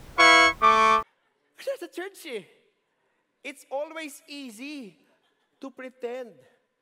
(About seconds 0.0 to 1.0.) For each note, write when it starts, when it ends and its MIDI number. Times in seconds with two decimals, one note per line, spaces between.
0.18 0.47 64
0.18 0.47 71
0.18 0.47 77
0.18 0.47 85
0.61 0.97 57
0.61 0.97 85
0.61 0.97 86